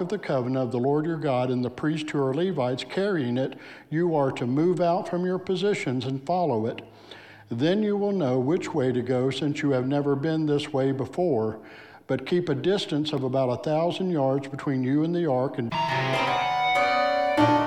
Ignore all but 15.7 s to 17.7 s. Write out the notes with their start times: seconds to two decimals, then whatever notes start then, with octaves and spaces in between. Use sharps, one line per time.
15.72 E3 E4 A#5
15.88 C3 F#3 G#4
16.13 C#4 B4 C5 D#5 G5 A#5
16.27 D#3 D5 F#5 G#5
16.75 B3 C#4 C5 D5
17.37 A#2 D3 D4 F#4 D#5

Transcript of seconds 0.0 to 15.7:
of the covenant of the Lord your God and the priests who are Levites carrying it, you are to move out from your positions and follow it. Then you will know which way to go, since you have never been this way before. But keep a distance of about a thousand yards between you and the ark, and